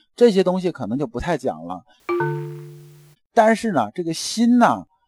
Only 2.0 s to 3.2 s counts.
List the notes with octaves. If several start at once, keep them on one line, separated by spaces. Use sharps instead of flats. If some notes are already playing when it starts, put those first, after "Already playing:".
F4
D3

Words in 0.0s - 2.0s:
这些东西可能就不太讲了。